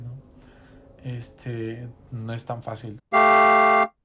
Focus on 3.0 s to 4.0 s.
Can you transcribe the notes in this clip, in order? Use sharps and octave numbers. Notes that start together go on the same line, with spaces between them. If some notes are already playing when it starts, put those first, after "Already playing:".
A3 G4 F5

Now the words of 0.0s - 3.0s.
¿no? Este no es tan fácil.